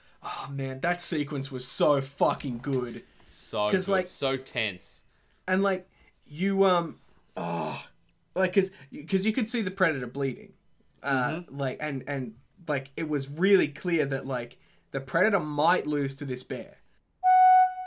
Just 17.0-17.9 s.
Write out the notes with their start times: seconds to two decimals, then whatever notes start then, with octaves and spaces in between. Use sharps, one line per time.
17.24 F#5